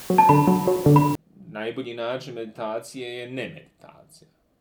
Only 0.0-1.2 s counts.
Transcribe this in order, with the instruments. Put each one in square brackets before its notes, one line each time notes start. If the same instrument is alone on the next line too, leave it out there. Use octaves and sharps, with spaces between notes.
[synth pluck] F#3
[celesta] A5
[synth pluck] D3 [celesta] B5
[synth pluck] F#3
F#3
D3
[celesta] B5